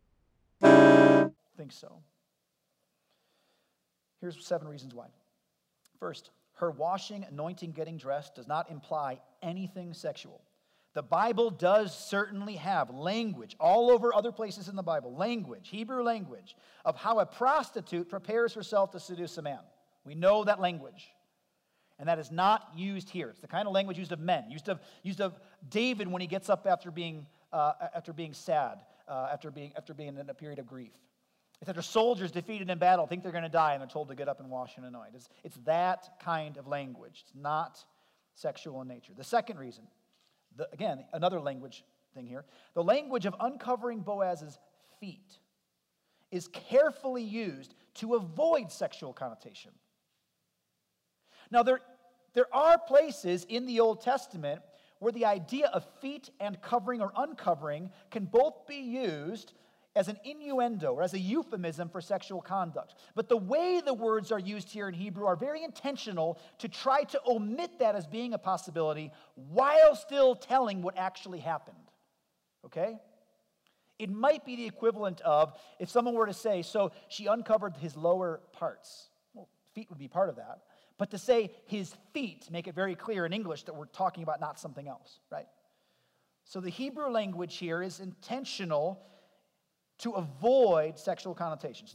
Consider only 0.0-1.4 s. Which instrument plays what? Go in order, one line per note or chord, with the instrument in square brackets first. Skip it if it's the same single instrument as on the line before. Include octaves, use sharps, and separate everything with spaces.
[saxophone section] C#3 G3 D#4 E4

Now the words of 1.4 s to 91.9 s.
think so. Here's seven reasons why. First, her washing, anointing, getting dressed does not imply anything sexual. The Bible does certainly have language all over other places in the Bible, language, Hebrew language, of how a prostitute prepares herself to seduce a man. We know that language. And that is not used here. It's the kind of language used of men, used of, used of David when he gets up after being, uh, after being sad, uh, after, being, after being in a period of grief. It's after soldiers defeated in battle think they're going to die and they're told to get up and wash and anoint. It's, it's that kind of language. It's not sexual in nature. The second reason, the, again, another language thing here, the language of uncovering Boaz's feet is carefully used to avoid sexual connotation. Now, there, there are places in the Old Testament where the idea of feet and covering or uncovering can both be used as an innuendo or as a euphemism for sexual conduct. But the way the words are used here in Hebrew are very intentional to try to omit that as being a possibility while still telling what actually happened. Okay? It might be the equivalent of if someone were to say, so she uncovered his lower parts. Well, feet would be part of that. But to say his feet, make it very clear in English that we're talking about not something else, right? So the Hebrew language here is intentional to avoid sexual connotations.